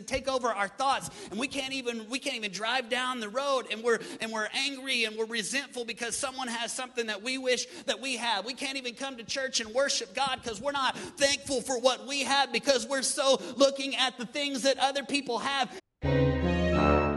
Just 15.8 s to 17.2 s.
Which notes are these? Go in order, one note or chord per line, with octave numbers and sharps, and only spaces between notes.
D#2 C#3 C4 D#4 B4
F3 C#5 D#5
D2 E6